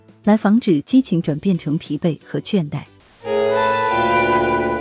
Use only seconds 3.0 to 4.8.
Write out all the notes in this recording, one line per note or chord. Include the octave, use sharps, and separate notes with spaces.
A2 G#4 A#4
A4 B4 A5
D2 A#2 F5 G5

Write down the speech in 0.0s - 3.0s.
来防止激情转变成疲惫和倦怠。